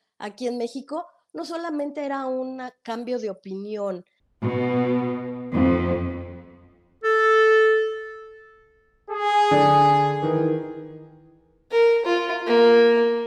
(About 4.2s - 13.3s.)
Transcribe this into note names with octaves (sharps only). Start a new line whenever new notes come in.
B2
F2
A4
G#4
D3 D4
D#3 E3
A#4
F4
A#3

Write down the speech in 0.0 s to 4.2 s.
aquí en México, no solamente era un cambio de opinión,